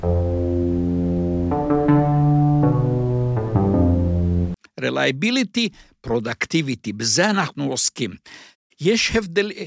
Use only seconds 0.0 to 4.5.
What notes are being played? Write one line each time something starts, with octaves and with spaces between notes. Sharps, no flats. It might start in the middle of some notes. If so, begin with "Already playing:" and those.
F2
D3
D3
D3
B2
A2
G2
F2